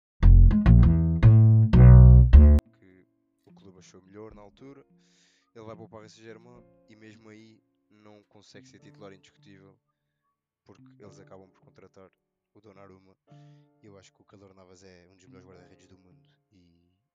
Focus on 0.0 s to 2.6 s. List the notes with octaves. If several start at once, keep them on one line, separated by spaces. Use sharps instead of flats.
F1
G#3
A#1
E2
A2
B1
D2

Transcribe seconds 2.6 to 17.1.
que o clube achou melhor na altura. Ele vai para o Paris Saint-Germain e mesmo aí não consegue ser titular indiscutível porque eles acabam por contratar o Donnarumma eu acho que o Calor Navas é um dos melhores guarda-redes do mundo e